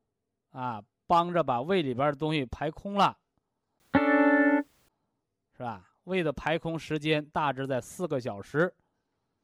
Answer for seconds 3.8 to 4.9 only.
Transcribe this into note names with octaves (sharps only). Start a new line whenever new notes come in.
C#4 D4 A4 D5